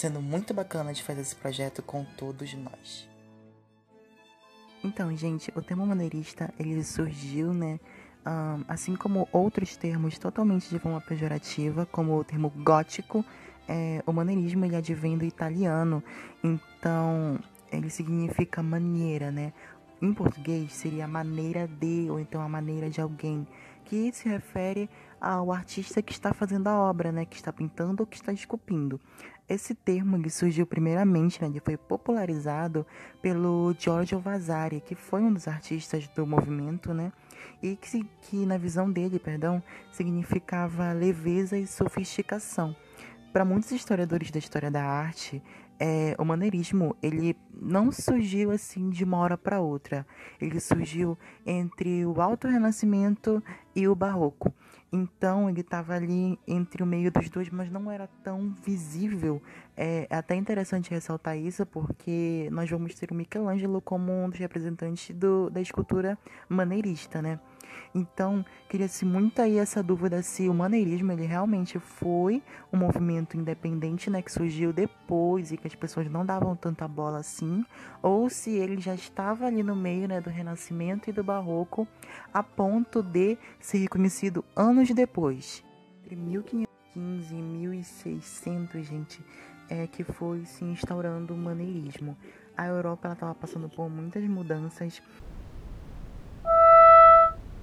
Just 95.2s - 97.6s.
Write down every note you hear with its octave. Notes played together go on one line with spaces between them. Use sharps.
E5